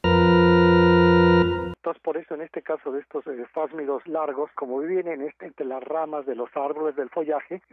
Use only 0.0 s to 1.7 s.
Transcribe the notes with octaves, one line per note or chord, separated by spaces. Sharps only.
F2 F3 A#4 B4 A#5 F6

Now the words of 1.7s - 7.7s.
Entonces, por eso en este caso de estos eh, fásmidos largos, como viven en este, entre las ramas de los árboles del follaje,